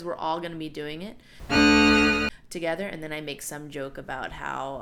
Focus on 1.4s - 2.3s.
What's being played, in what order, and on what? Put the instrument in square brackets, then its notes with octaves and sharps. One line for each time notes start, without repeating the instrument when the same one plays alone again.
[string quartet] D2 D3 D#6 F6 F#6